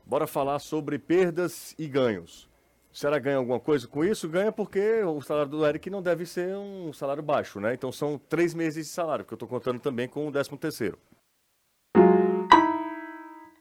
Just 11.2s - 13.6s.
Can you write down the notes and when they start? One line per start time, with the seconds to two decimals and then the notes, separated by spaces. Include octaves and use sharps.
11.95 F#3 G#3 F4
12.52 D#4 E4 B5